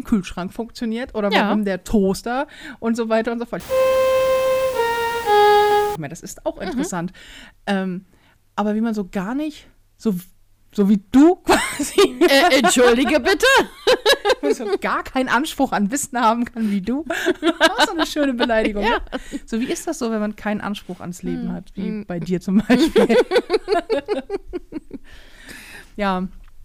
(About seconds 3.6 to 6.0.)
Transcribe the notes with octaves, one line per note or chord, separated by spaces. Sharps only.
C5
A#4
G#4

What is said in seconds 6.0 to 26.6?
Ich meine, das ist auch interessant. Ähm, aber wie man so gar nicht, so, so wie du quasi, äh, entschuldige bitte. so gar keinen Anspruch an Wissen haben kann wie du. Auch so eine schöne Beleidigung. Ja. Ne? So wie ist das so, wenn man keinen Anspruch ans Leben hat, wie Hm. bei dir zum Beispiel? ja.